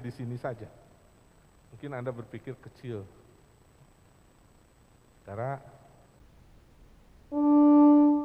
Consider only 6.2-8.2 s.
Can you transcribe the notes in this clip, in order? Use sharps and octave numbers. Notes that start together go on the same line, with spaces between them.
D4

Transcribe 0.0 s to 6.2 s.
di sini saja. Mungkin Anda berpikir kecil, Saudara,